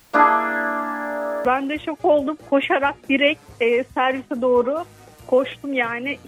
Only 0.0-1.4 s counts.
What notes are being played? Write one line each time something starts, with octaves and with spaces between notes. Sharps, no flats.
A#3 D4 E4 G#4